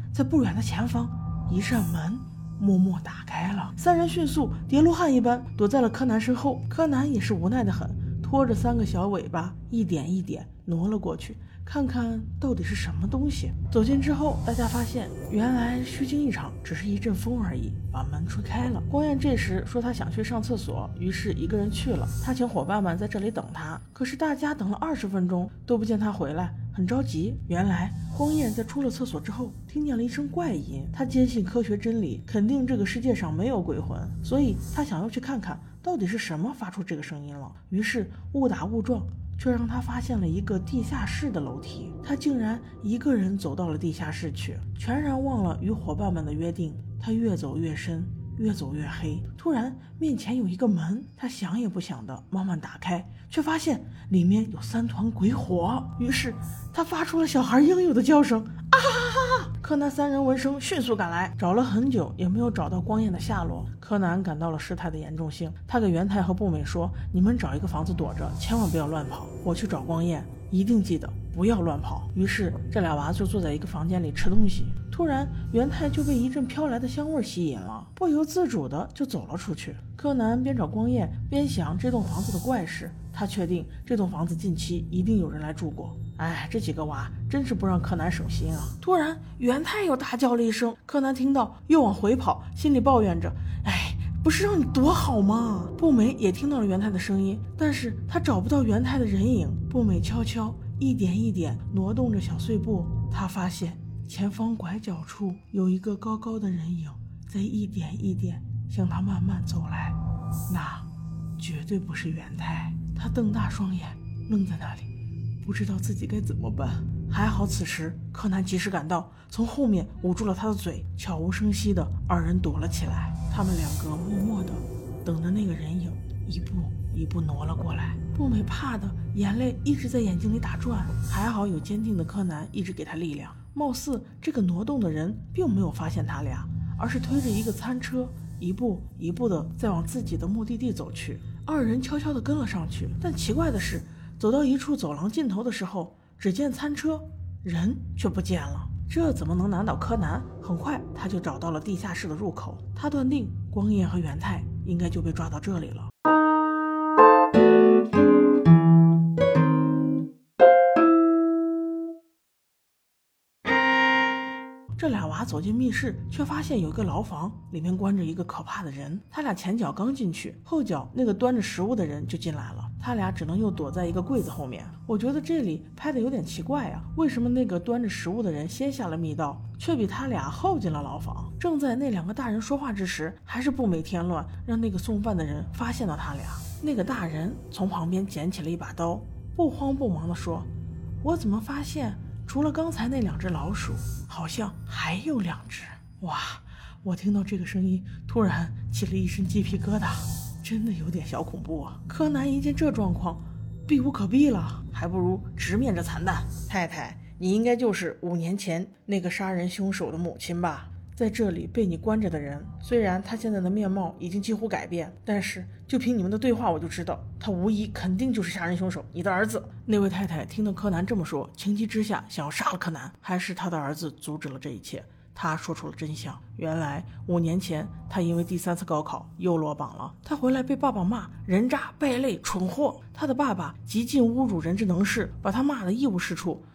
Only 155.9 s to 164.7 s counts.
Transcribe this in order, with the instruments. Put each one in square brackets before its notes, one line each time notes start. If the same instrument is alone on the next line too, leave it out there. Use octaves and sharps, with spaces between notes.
[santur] D#4 A#5
A4 C5 F5 A5
[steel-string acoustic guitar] A3 B3 F#4 D5
G#3 C4 D4
E3
B4 C#5
D#3 C4
[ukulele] C5 F5
E4
[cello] C4 A#4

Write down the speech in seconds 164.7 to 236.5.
这俩娃走进密室，却发现有一个牢房，里面关着一个可怕的人。他俩前脚刚进去，后脚那个端着食物的人就进来了，他俩只能又躲在一个柜子后面。我觉得这里拍的有点奇怪啊，为什么那个端着食物的人先下了密道，却比他俩后进了牢房？正在那两个大人说话之时，还是不美添乱，让那个送饭的人发现了他俩。那个大人从旁边捡起了一把刀，不慌不忙地说：“我怎么发现除了刚才那两只老鼠，好像还有两只？”哇！我听到这个声音，突然起了一身鸡皮疙瘩，真的有点小恐怖啊！柯南一见这状况，避无可避了，还不如直面这惨淡。太太，你应该就是五年前那个杀人凶手的母亲吧？在这里被你关着的人，虽然他现在的面貌已经几乎改变，但是就凭你们的对话，我就知道他无疑肯定就是杀人凶手，你的儿子。那位太太听到柯南这么说，情急之下想要杀了柯南，还是他的儿子阻止了这一切。他说出了真相，原来五年前他因为第三次高考又落榜了，他回来被爸爸骂人渣、败类、蠢货，他的爸爸极尽侮辱人之能事，把他骂得一无是处。